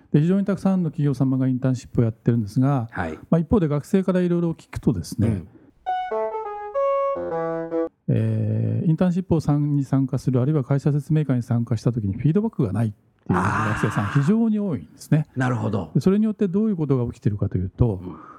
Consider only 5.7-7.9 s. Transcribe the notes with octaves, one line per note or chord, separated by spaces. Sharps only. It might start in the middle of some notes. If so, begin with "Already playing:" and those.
F#5
A3
A4
G#4
C#5
F2
E3
E3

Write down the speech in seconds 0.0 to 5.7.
で非常にたくさんの企業様がインターンシップをやってるんですが、はい。まあ、一方で学生からいろいろ聞くとですね、うん